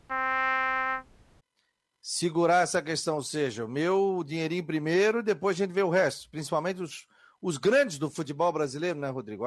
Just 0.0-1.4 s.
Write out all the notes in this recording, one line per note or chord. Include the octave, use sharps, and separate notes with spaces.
C4